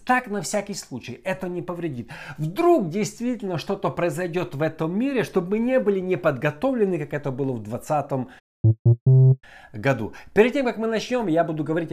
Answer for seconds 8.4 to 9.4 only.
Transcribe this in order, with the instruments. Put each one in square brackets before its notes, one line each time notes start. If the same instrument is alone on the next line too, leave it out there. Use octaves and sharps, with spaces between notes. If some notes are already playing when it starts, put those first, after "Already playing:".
[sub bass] A2
A#2
C3